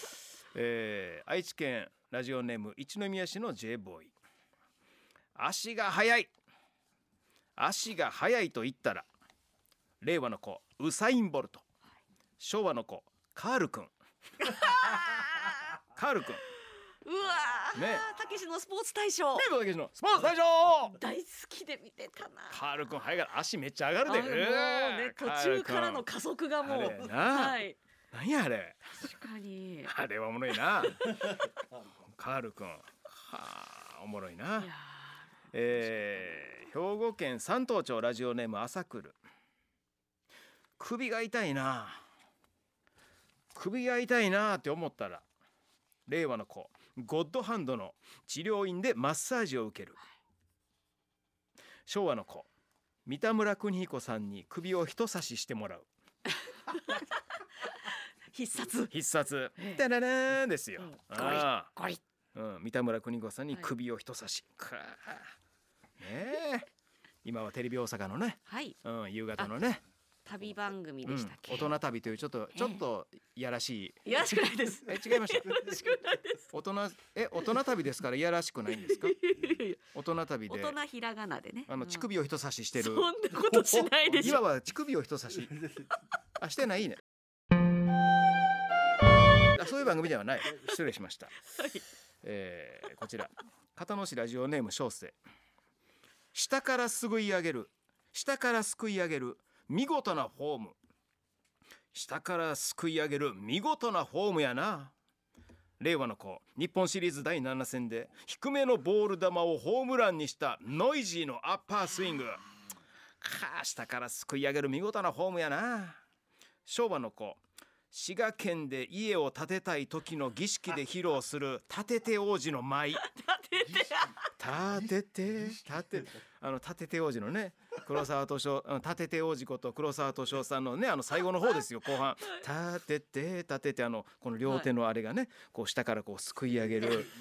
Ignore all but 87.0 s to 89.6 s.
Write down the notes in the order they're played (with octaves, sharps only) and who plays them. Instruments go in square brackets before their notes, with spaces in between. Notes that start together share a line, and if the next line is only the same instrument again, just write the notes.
[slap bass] F3
[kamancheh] G5
F5
[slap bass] A#1 G#2 [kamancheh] D5 C#6